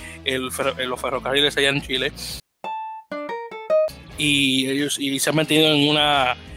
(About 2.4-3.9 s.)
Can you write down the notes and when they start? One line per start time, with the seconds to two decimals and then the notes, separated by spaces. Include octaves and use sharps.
2.64 A5
3.11 D4
3.29 A#4
3.51 A4
3.70 D#5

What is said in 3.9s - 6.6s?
Y ellos y se han mantenido en una